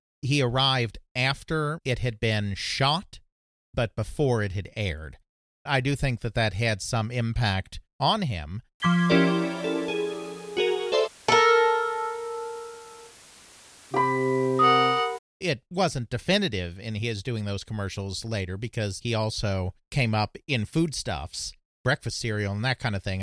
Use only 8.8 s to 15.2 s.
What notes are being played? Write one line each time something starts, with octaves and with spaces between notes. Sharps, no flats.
F3 C6 D6 G#6 B6 G7
F3 C#4 E4 G4 A#4 D5
A4
G#4
F#4 G#4 A#4
A4 C5 D5 E5 C6
A4 A#4
C3 G4 B5
A#4 F#5 D#6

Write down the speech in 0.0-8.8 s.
He arrived after it had been shot, but before it had aired. I do think that that had some impact on him.